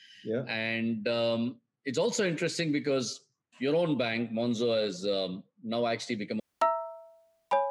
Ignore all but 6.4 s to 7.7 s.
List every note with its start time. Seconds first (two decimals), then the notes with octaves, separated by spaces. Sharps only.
6.61 E5 A#5 E6
7.51 C#5 G#5 B5